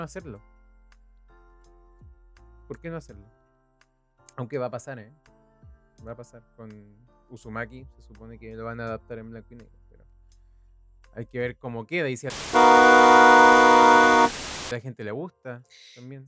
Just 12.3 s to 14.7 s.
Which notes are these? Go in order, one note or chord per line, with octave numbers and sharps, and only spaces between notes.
B3 D#4 F#4 A#4 B4 F5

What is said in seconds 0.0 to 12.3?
hacerlo? ¿Por qué no hacerlo? Aunque va a pasar, ¿eh? Va a pasar con Uzumaki. Se supone que lo van a adaptar en blanco y negro. Pero hay que ver cómo queda y si a